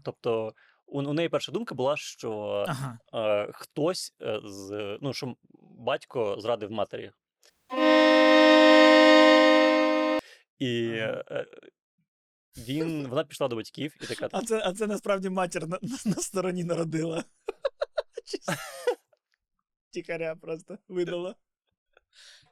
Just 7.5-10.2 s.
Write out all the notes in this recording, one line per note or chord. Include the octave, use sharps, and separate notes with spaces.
C4 D#4